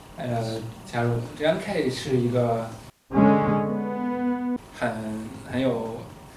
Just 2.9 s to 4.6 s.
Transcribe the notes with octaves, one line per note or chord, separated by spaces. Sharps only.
D3 G#3 C#4
B3